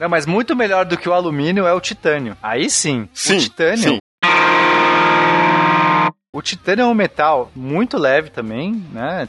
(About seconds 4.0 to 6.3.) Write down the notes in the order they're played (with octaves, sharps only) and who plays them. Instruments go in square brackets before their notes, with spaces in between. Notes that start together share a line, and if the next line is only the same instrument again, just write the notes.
[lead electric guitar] D#3 F3